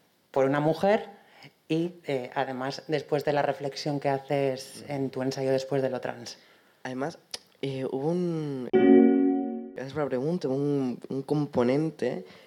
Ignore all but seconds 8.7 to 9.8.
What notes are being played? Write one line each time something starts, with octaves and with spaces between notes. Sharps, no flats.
A#3 C#4 F#4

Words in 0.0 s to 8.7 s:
por una mujer y eh, además después de la reflexión que haces en tu ensayo después de lo trans. Además, eh, hubo un,